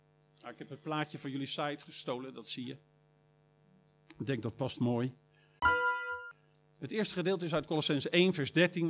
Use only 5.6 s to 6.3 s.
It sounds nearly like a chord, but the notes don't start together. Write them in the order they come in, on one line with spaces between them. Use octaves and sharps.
B5 F6 B4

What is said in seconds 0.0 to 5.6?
Nou, ik heb het plaatje van jullie site gestolen, dat zie je. Ik denk dat past mooi.